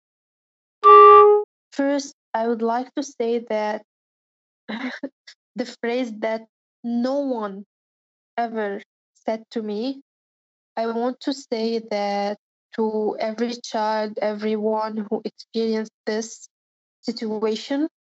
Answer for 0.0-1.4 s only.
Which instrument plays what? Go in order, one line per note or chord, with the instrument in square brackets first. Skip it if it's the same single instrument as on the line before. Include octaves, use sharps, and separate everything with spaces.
[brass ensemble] G#4 [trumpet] D6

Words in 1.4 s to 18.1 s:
First, I would like to say that the phrase that no one ever said to me, I want to say that to every child, everyone who experienced this situation